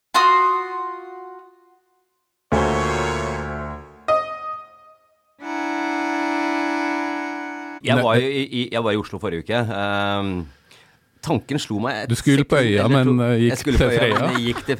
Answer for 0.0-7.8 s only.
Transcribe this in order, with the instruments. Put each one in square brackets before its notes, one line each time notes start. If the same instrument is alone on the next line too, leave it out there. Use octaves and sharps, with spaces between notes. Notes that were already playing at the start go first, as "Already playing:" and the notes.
[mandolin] F4 F#4 C6 D#6
[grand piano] D2 F#4 G#5 [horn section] A#2 C#5 [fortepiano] A3 C5
[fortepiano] D#5
[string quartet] D4 E4 F#5 G#5 A#5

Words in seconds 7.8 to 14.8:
Jeg var, i, jeg var i Oslo forrige uke. Um, Tanken slo meg Du skulle på øya, men gikk til øya, Men jeg gikk til